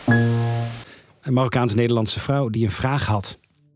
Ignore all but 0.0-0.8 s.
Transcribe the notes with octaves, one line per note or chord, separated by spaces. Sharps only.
A#2 A#3 G#6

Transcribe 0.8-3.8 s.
een Marokkaans-Nederlandse vrouw die een vraag had.